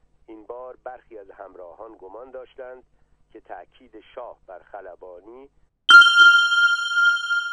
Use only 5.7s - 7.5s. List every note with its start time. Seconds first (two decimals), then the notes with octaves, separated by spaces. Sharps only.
5.89 F6 G7